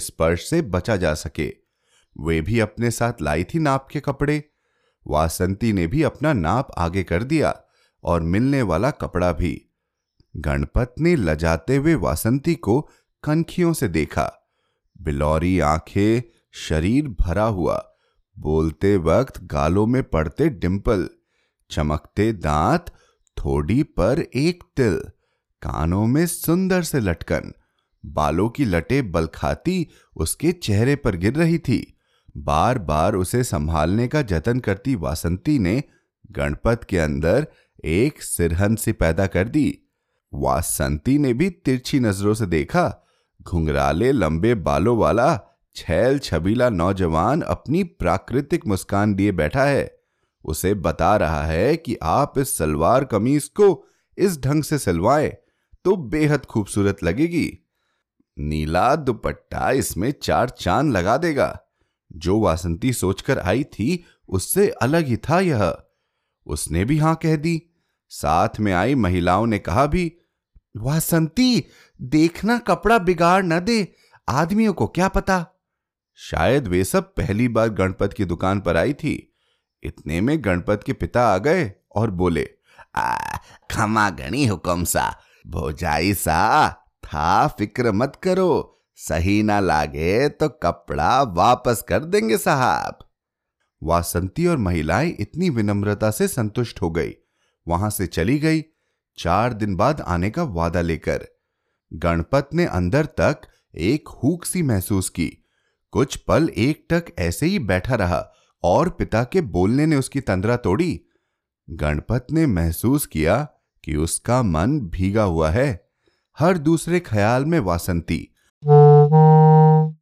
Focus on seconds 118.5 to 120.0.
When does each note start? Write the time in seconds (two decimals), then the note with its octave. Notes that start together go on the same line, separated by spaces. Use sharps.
118.65 D3
119.09 D#3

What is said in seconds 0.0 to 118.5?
स्पर्श से बचा जा सके। वे भी अपने साथ लाई थी नाप के कपड़े। वासंती ने भी अपना नाप आगे कर दिया और मिलने वाला कपड़ा भी। गणपत ने लजाते हुए वासंती को कनखियों से देखा। बिलौरी आँखें, शरीर भरा हुआ। बोलते वक्त गालों में पड़ते डिंपल, चमकते दांत, थोड़ी पर एक तिल, कानों में सुंदर से लटकन। बालों की लटे बलखाती उसके चेहरे पर गिर रही थी। बार बार उसे संभालने का जतन करती वासंती ने गणपत के अंदर एक सिरहन सी पैदा कर दी। वासंती ने भी तिरछी नज़रों से देखा, घुंघराले लंबे बालों वाला छैल छबीला नौजवान अपनी प्राकृतिक मुस्कान लिए बैठा है। उसे बता रहा है कि आप इस सलवार कमीज को इस ढंग से सिलवाएँ तो बेहद खूबसूरत लगेगी। नीला दुपट्टा इसमें चार चाँद लगा देगा। जो वासंती सोचकर आई थी, उससे अलग ही था यह। उसने भी हाँ कह दी। साथ में आई महिलाओं ने कहा भी, वासंती, देखना कपड़ा बिगाड़ न दे। आदमियों को क्या पता? शायद वे सब पहली बार गणपत की दुकान पर आई थी। इतने में गणपत के पिता आ गए और बोले, आ खमा गणी हुक्म सा, भोजाई सा, था फ़िक्र मत करो, सही ना लागे तो कपड़ा वापस कर देंगे साहब. वासंती और महिलाएँ इतनी विनम्रता से संतुष्ट हो गई। वहाँ से चली गई, चार दिन बाद आने का वादा लेकर। गणपत ने अंदर तक एक हुक सी महसूस की कुछ पल एक टक ऐसे ही बैठा रहा और पिता के बोलने ने उसकी तंद्रा तोड़ी। गणपत ने महसूस किया कि उसका मन भीगा हुआ है। हर दूसरे ख्याल में वासंती